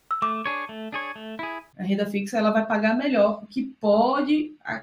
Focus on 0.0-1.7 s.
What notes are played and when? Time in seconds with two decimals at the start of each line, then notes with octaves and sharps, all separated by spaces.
0.11 E6
0.22 A3 D6
0.46 D4 G#4 C#5
0.69 A3
0.92 D4 G#4 C#5
1.16 A3
1.39 E4 G#4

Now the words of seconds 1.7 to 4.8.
A renda fixa ela vai pagar melhor, o que pode